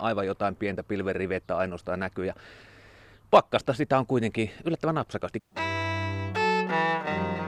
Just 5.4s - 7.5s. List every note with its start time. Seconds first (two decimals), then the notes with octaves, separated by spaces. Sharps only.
5.56 G2 E4
6.35 F#3 A4
6.70 E3
7.04 F#2 D#3 F3 G3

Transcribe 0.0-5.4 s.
Aivan jotain pientä pilverivettä ainoastaan näkyy. Ja pakkasta sitä on kuitenkin yllättävän napsakasti.